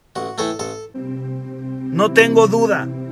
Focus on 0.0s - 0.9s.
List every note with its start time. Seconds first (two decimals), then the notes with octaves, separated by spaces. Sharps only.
0.16 A1 F#4
0.38 A2 E3 A3 A4
0.59 A1 A4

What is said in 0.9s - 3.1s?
No tengo duda